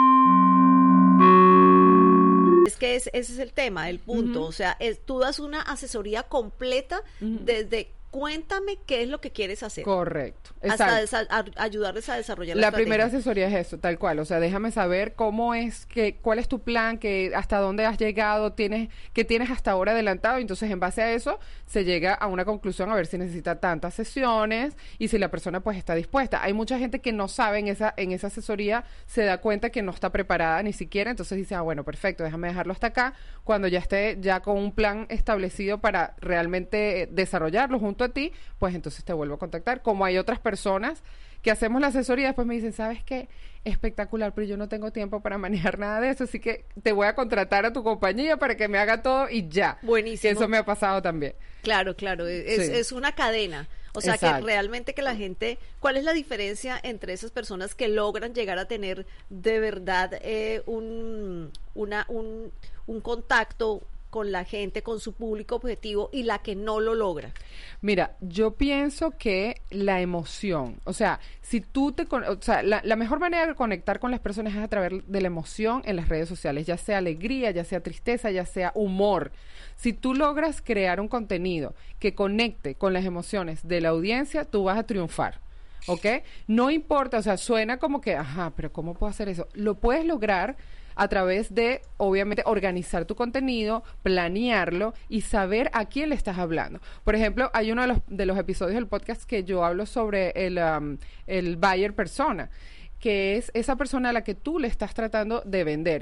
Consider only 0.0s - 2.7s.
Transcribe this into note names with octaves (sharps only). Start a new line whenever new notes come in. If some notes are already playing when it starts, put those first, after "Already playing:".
Already playing: C4 C6
F#3
C4
F#3
F#4 C#6
C#4
A3
F#4
F4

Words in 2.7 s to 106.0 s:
Es que es- ese es el tema, el punto, o sea, es, tú das una asesoría completa desde cuéntame qué es lo que quieres hacer. Correcto. Hasta a- ayudarles a desarrollar La estrategia. primera asesoría es eso, tal cual. O sea, déjame saber cómo es que, cuál es tu plan, que hasta dónde has llegado, tienes, que tienes hasta ahora adelantado. Entonces, en base a eso, se llega a una conclusión a ver si necesita tantas sesiones y si la persona pues está dispuesta. Hay mucha gente que no sabe en esa, en esa asesoría, se da cuenta que no está preparada ni siquiera. Entonces dice, ah, bueno, perfecto, déjame dejarlo hasta acá. Cuando ya esté ya con un plan establecido para realmente eh, desarrollarlo junto a ti, pues entonces te vuelvo a contactar. Como hay otras personas que hacemos la asesoría después me dicen, ¿sabes qué? Espectacular, pero yo no tengo tiempo para manejar nada de eso, así que te voy a contratar a tu compañía para que me haga todo y ya. Buenísimo. Que eso me ha pasado también. Claro, claro, e-, es, Sí. es una cadena. O sea Exacto. que realmente que la gente, ¿cuál es la diferencia entre esas personas que logran llegar a tener de verdad eh, un, una, un, un contacto con la gente, con su público objetivo y la que no lo logra? Mira, yo pienso que la emoción, o sea, si tú te, o sea, la, la mejor manera de conectar con las personas es a través de la emoción en las redes sociales, ya sea alegría, ya sea tristeza, ya sea humor. Si tú logras crear un contenido que conecte con las emociones de la audiencia, tú vas a triunfar. ¿Ok? No importa, o sea, suena como que, ajá, pero ¿cómo puedo hacer eso? Lo puedes lograr a través de, obviamente, organizar tu contenido, planearlo y saber a quién le estás hablando. Por ejemplo, hay uno de los, de los episodios del podcast que yo hablo sobre el, um, el buyer persona que es esa persona a la que tú le estás tratando de vender.